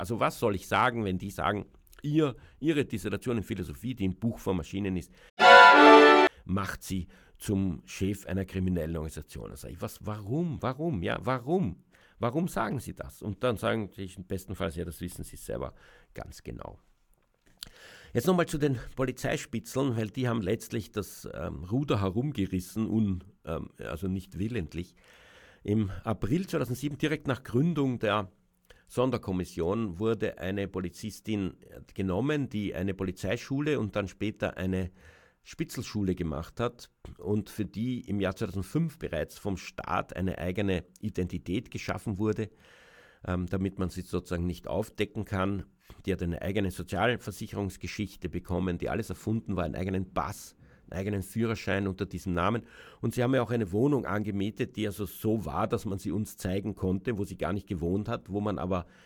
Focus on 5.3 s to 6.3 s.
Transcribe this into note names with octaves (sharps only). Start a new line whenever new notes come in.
B4 C#5 F5 F#5 A5 B5
D4 F#4 G4 A4 E5 A5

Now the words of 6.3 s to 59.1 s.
macht Sie zum Chef einer kriminellen Organisation. Da sage ich, was, warum, warum, ja, warum? Warum sagen Sie das? Und dann sagen Sie im besten Fall, ja, das wissen Sie selber ganz genau. Jetzt nochmal zu den Polizeispitzeln, weil die haben letztlich das ähm, Ruder herumgerissen, un, ähm, also nicht willentlich. Im April 2007, direkt nach Gründung der Sonderkommission, wurde eine Polizistin genommen, die eine Polizeischule und dann später eine Spitzelschule gemacht hat und für die im Jahr 2005 bereits vom Staat eine eigene Identität geschaffen wurde, ähm, damit man sie sozusagen nicht aufdecken kann die hat eine eigene Sozialversicherungsgeschichte bekommen, die alles erfunden war, einen eigenen Pass, einen eigenen Führerschein unter diesem Namen. Und sie haben ja auch eine Wohnung angemietet, die also so war, dass man sie uns zeigen konnte, wo sie gar nicht gewohnt hat, wo man aber